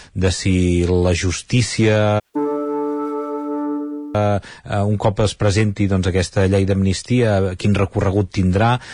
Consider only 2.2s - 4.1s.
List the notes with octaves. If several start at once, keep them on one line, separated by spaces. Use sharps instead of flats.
D4 A4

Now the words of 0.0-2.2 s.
de si la justícia